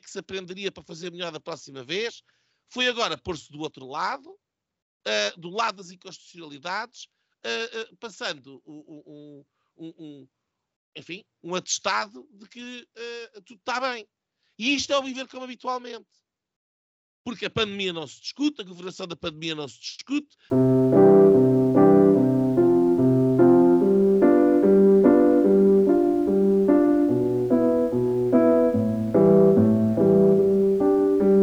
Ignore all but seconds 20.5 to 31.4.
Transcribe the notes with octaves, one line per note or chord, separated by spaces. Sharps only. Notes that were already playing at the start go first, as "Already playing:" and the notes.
C3
E3 G3 D4 G4
C3
E3 G3 D4 G4
C3
F3 C4 F4
C3
F3 C4 F4
G3
B3 D4 F4
G3
B3 D4 F4
G3
D4 F4
G3
D4 F4
B2
B3 E4
B2
B3 E4
A2
E3 G3
A2
E3 G3
G3
D4 G4
G3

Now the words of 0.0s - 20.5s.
que se aprenderia para fazer melhor da próxima vez. Foi agora pôr-se do outro lado, uh, do lado das inconstitucionalidades, uh, uh, passando um, um, um, enfim, um atestado de que uh, tudo está bem. E isto é o viver como habitualmente. Porque a pandemia não se discute, a governação da pandemia não se discute,